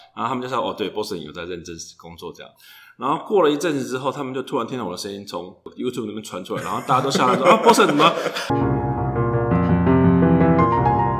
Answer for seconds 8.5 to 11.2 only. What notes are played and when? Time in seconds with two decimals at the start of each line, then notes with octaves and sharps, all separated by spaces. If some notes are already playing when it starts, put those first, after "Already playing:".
Already playing: A#2 C#3 G#5
8.61 C2
8.79 C2
8.97 C2
9.15 A#2
9.33 A#2
9.51 F2
9.69 F2
9.86 C3
10.04 F2
10.22 E3
10.40 E3
10.59 A#2 C6
10.72 A#5
10.77 C2
10.85 G#5
10.94 C2 A#5